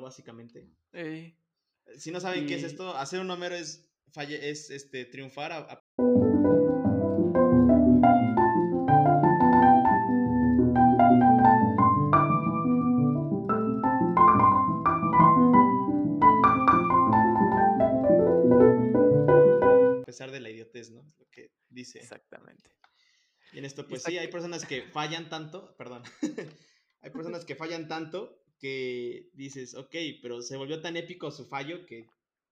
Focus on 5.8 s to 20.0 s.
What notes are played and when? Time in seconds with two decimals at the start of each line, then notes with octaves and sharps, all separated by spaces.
5.98 B3 B4
6.15 G2
6.22 A4
6.33 D4
6.44 B4
6.50 E3
6.67 C4
6.85 G2
7.01 E4
7.18 F3
7.35 B3 C5
7.52 E2
7.69 D4 E5
7.86 B2
8.03 C4 F5
8.20 A2
8.37 F4 A5
8.55 F3
8.72 C4
8.88 D3 G5
9.06 F4 F5
9.23 F3 A5
9.40 B3 A5
9.53 A5
9.57 C3 G5
9.73 E4
9.85 A5
9.91 G3
10.08 B3
10.26 E2
10.43 E2
10.58 B2
10.76 E4 G5
10.93 B2
10.99 F5
11.10 B2
11.21 G5
11.27 A3
11.39 G5
11.44 A3 A5
11.61 G2
11.78 G2 C6
11.96 D3
12.12 E4 D6
12.30 E3
12.46 E3
12.64 B3
12.81 B3
12.98 D3
13.15 E4
13.31 G3
13.49 A3 E6
13.66 C3
13.83 C4 A5
14.01 F3
14.17 A3 C6
14.28 D6
14.35 G2 C6
14.51 C4 C6
14.68 E3
14.85 E4 D6
15.03 E3
15.13 B5
15.19 E3 C6
15.36 B3
15.53 G3 B5
15.70 C3
15.87 D4
16.04 E3
16.21 A3 B5
16.38 C3
16.44 D6
16.55 C4
16.68 F3 D6
16.90 C4 C6
17.06 A2
17.13 A5
17.24 F4
17.36 G3 A5
17.52 A5
17.57 A3 G5
17.76 C3 E5
17.92 C4
18.04 D5
18.09 F3
18.19 A4
18.25 E4 B4
18.43 B2
18.51 B4
18.60 B2 A4
18.77 A3
18.94 D4 B4
19.11 D3
19.28 F4 B4
19.45 G3
19.62 C4 B4
19.80 C3